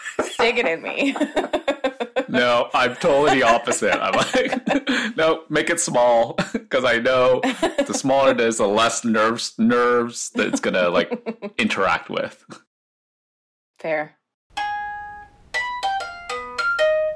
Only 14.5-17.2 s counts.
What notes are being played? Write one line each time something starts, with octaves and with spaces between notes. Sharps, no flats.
G#4
B5
G5
F5
B3
F6
D#5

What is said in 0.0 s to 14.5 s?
Stick it in me. no, I'm totally the opposite. I'm like, no, make it small because I know the smaller it is, the less nerves nerves that it's gonna like interact with. Fair.